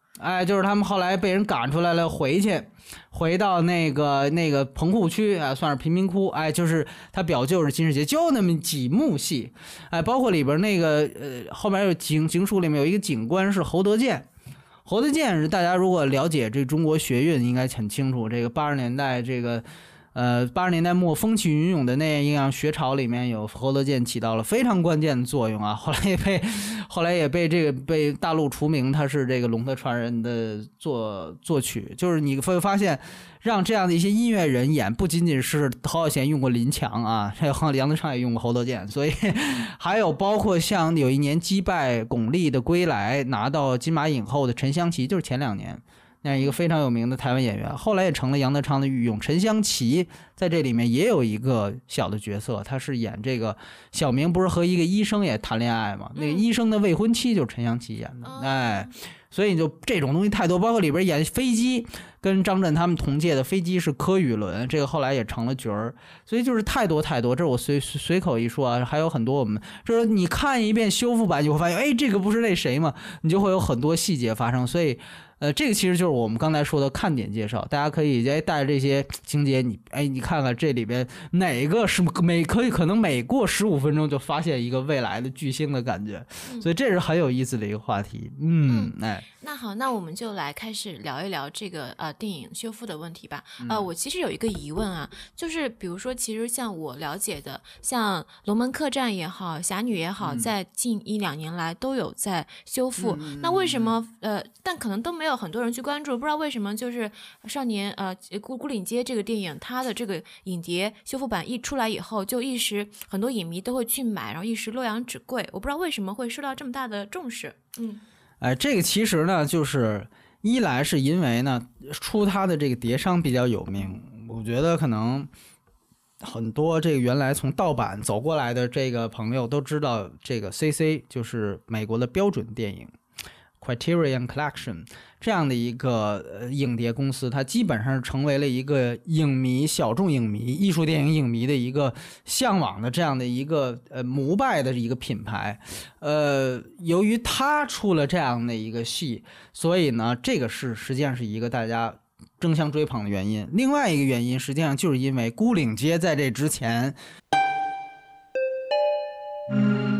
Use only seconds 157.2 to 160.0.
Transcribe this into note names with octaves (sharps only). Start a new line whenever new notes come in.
G5
C5
D5 G#5
C3 G#3 F6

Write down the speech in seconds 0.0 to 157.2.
哎，就是他们后来被人赶出来了，回去回到那个那个棚户区啊，算是贫民窟。哎，就是他表舅是金世杰，就那么几幕戏。哎，包括里边那个呃，后面有警警署里面有一个警官是侯德健。侯德健是大家如果了解这中国学运，应该很清楚。这个八十年代这个。呃，八十年代末风起云涌的那样学潮里面有侯德健起到了非常关键的作用啊。后来也被，后来也被这个被大陆除名，他是这个龙的传人的作作曲。就是你会发现，让这样的一些音乐人演，不仅仅是侯孝贤用过林强啊，还有杨德昌也用过侯德健，所以还有包括像有一年击败巩俐的归来拿到金马影后的陈香琪，就是前两年。那样一个非常有名的台湾演员，后来也成了杨德昌的御用。陈香琪在这里面也有一个小的角色，他是演这个小明，不是和一个医生也谈恋爱嘛？那个医生的未婚妻就是陈香琪演的，哎。所以就这种东西太多，包括里边演飞机，跟张震他们同届的飞机是柯宇伦，这个后来也成了角儿。所以就是太多太多，这是我随随口一说啊，还有很多我们就是你看一遍修复版，你会发现，哎，这个不是那谁吗？你就会有很多细节发生。所以，呃，这个其实就是我们刚才说的看点介绍，大家可以哎带着这些情节，你哎你看看这里边哪个是每可以可能每过十五分钟就发现一个未来的巨星的感觉，所以这是很有意思的一个话题。嗯，哎。那好，那我们就来开始聊一聊这个呃电影修复的问题吧。呃，我其实有一个疑问啊，就是比如说，其实像我了解的，像《龙门客栈》也好，《侠女》也好，在近一两年来都有在修复。那为什么呃，但可能都没有很多人去关注，不知道为什么就是少年呃孤孤岭街这个电影，它的这个影碟修复版一出来以后，就一时很多影迷都会去买，然后一时洛阳纸贵。我不知道为什么会受到这么大的重视。嗯。哎，这个其实呢，就是一来是因为呢，出他的这个碟商比较有名，我觉得可能 很多这个原来从盗版走过来的这个朋友都知道，这个 CC 就是美国的标准电影。Criterion Collection 这样的一个呃影碟公司，它基本上成为了一个影迷、小众影迷、艺术电影影迷的一个向往的这样的一个呃膜拜的一个品牌。呃，由于它出了这样的一个戏，所以呢，这个是实际上是一个大家争相追捧的原因。另外一个原因，实际上就是因为《孤岭街》在这之前。